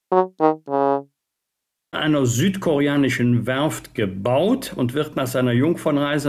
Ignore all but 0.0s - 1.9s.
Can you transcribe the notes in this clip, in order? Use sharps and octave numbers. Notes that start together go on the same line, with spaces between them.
F#3
D#3
C#3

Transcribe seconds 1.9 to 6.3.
einer südkoreanischen Werft gebaut und wird nach seiner Jungfernreise